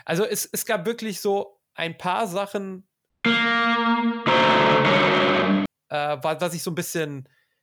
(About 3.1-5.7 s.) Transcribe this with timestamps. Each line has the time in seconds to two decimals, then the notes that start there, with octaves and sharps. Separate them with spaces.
3.26 A#3
4.27 D3 A3 F#4 C5 A#5
4.86 G3 D4 F#4 A#4 C#5